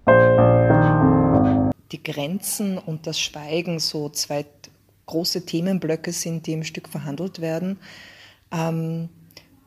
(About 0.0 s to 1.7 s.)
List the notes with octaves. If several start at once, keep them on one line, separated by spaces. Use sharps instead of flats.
A#1 C5
A#1
D#3
F2
G#1